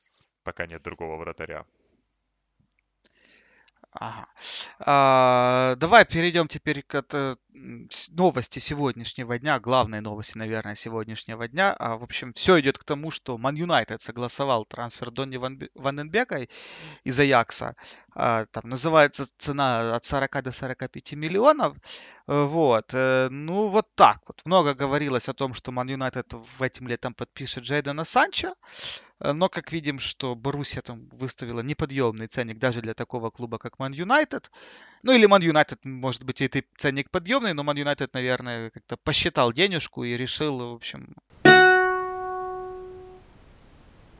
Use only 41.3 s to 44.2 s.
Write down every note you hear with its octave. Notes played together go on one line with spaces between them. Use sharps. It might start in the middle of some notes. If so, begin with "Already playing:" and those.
F#4 F#5